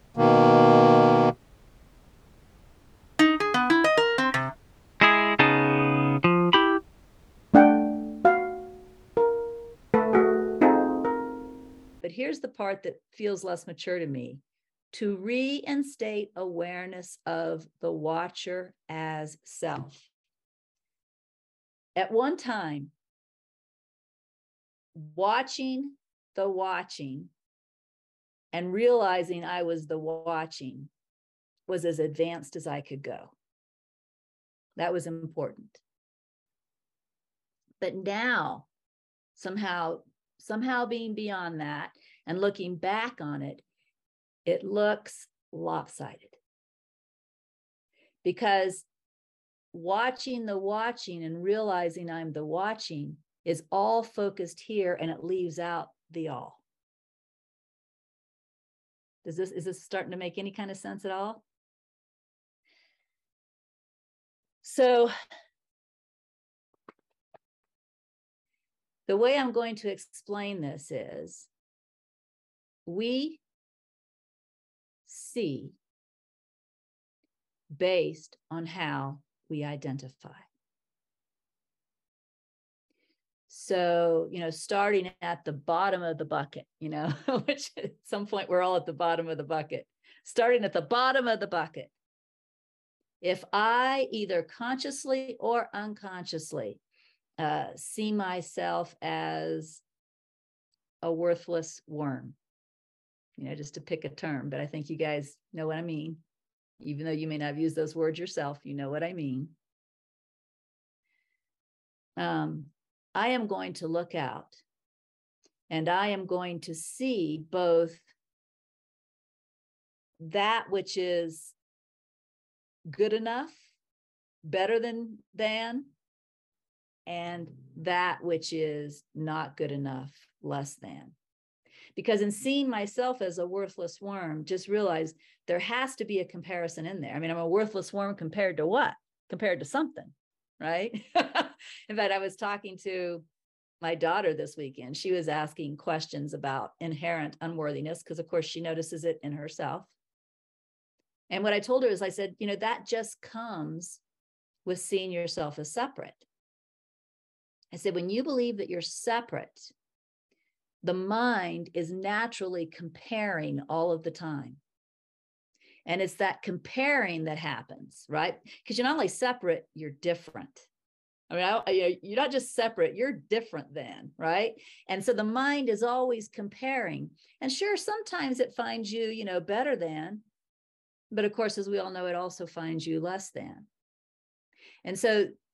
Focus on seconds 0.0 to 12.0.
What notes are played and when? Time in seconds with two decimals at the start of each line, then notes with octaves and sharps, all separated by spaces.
0.17 B2 D#3 A#3
3.19 D#4
3.40 G#4
3.54 B3
3.70 E4
3.84 D#5
3.97 A#4
4.18 C4
4.34 C3
5.01 G#3 E4 G#4
5.39 C#3 B3 D#4 G#4 A5
6.24 F3
6.53 E4 G4 B5
7.54 A3 D4 F#5 G5
8.25 F#4 F5
9.17 A#4
9.94 A3 A4 B4
10.13 A3 F#4 G#4
10.61 C4 D#4 F4 G#4 A4
11.05 A#4